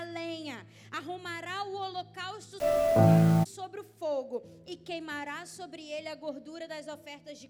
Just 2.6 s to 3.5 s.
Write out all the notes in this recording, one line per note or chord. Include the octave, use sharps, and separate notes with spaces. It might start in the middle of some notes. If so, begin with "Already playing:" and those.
Already playing: D5 E5
A2 E3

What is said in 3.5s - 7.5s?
sobre o fogo e queimará sobre ele a gordura das ofertas de